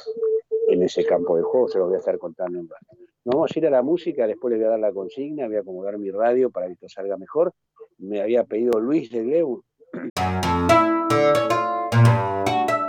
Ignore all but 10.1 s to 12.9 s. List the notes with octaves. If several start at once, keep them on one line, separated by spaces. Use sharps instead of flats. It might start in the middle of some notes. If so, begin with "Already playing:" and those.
F#2
F2
E4
D3
C#4
F4
A#2
G2
F#4
E5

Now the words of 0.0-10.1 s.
en ese campo de juego, se lo voy a estar contando en rato. Nos vamos a ir a la música, después le voy a dar la consigna, voy a acomodar mi radio para que esto salga mejor. Me había pedido Luis de Gleu